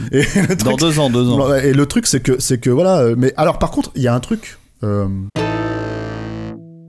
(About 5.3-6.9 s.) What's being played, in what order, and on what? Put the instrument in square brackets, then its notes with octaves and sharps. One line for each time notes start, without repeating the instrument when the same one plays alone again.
[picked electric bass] A1 [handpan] E3 [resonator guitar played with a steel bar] D#4 A4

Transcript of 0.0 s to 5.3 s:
Et le Dans truc, deux ans, deux ans. Et le truc, c'est que, c'est que voilà. Mais alors, par contre, il y a un truc. euh,